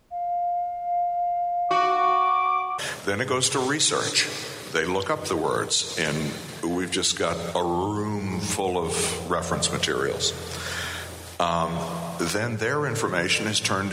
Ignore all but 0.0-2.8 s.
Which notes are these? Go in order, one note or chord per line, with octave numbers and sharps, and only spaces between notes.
F5
F#4 D6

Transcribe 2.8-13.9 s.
Then it goes to research. They look up the words, and we've just got a room full of reference materials. Um, then their information is turned